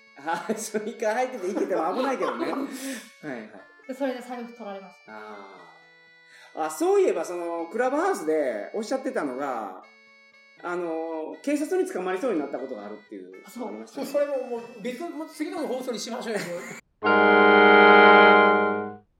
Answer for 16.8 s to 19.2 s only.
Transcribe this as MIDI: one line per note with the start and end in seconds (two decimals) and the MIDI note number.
17.05 18.97 44
17.05 18.97 55
17.05 18.97 56
17.05 18.97 70
17.05 18.97 78
17.05 18.97 84